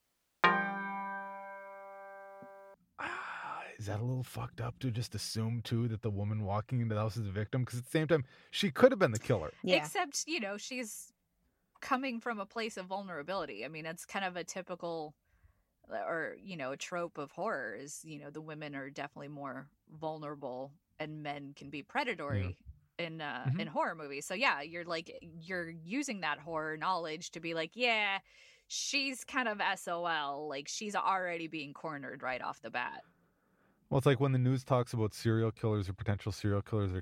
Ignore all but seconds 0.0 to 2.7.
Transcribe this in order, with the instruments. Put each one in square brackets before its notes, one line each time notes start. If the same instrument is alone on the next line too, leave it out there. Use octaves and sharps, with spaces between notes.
[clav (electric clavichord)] F3 A#4 [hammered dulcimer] G3 G5